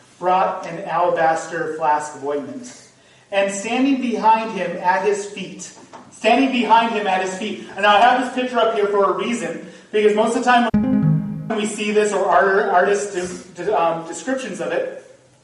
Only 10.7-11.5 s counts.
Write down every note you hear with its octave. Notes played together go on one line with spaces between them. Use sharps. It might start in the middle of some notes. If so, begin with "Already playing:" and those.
G#3
C4
G#3
D#3